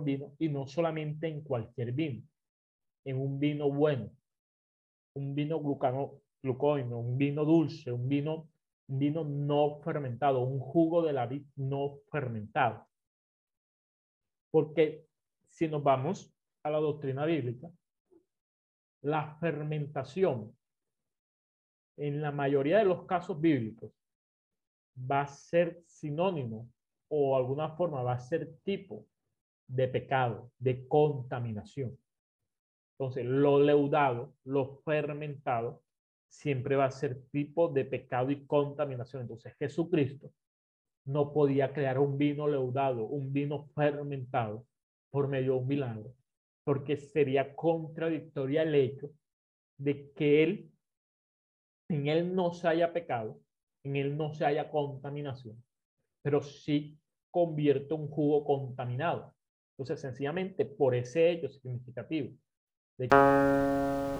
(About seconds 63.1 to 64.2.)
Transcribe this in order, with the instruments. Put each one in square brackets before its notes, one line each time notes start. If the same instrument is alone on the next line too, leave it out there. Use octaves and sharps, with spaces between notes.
[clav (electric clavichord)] C#3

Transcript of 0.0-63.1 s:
vino y no solamente en cualquier vino, en un vino bueno, un vino glucano, glucóino, un vino dulce, un vino vino no fermentado, un jugo de la vid no fermentado. Porque si nos vamos a la doctrina bíblica, la fermentación en la mayoría de los casos bíblicos va a ser sinónimo o alguna forma va a ser tipo de pecado, de contaminación. Entonces, lo leudado, lo fermentado, siempre va a ser tipo de pecado y contaminación. Entonces Jesucristo no podía crear un vino leudado, un vino fermentado por medio de un milagro, porque sería contradictoria el hecho de que él, en él no se haya pecado, en él no se haya contaminación, pero sí convierte un jugo contaminado. Entonces, sencillamente por ese hecho significativo, de